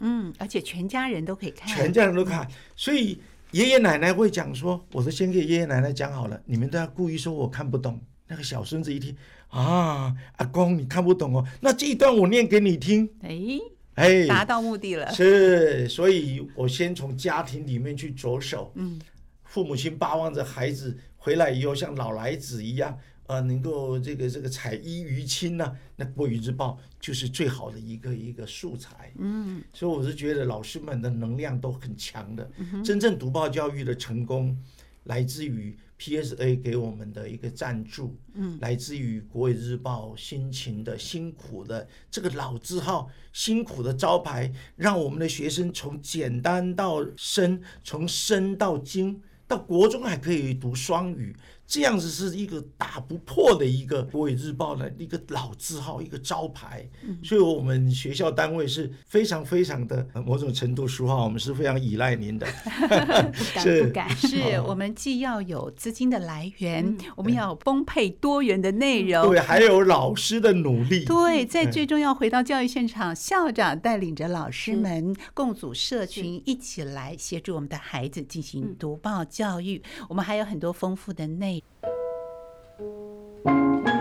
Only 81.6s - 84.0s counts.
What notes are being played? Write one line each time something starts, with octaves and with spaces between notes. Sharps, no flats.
B4 E5
G#3
E2 C#3 C#4 F5 C6 C7
B2 A#3 G#5 G#6